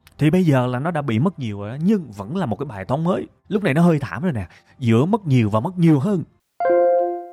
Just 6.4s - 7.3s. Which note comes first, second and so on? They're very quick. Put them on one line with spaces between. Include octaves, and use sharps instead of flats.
F5 C5 F4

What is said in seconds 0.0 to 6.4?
Thì bây giờ là nó đã bị mất nhiều rồi nhưng vẫn là một cái bài toán mới. Lúc này nó hơi thảm rồi nè, giữa mất nhiều và mất nhiều hơn,